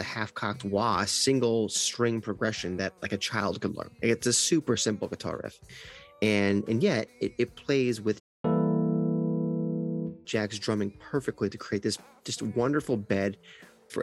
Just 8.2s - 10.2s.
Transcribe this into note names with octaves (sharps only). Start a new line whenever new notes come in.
E3 G3 A#3 E4 A4 B4